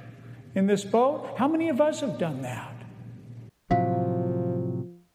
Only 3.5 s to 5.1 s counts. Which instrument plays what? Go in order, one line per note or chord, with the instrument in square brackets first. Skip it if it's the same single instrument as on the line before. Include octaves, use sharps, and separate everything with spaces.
[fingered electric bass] A2 C3 F#3 [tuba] F3 [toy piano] F5